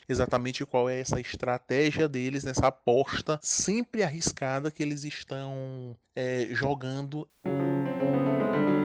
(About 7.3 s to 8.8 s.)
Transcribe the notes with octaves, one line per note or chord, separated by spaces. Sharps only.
C#3 F#3
F3
C4
C#3 C4
B3
A3
G#3
D3 G3
F#3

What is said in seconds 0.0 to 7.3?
exatamente qual é essa estratégia deles nessa aposta sempre arriscada que eles estão é, jogando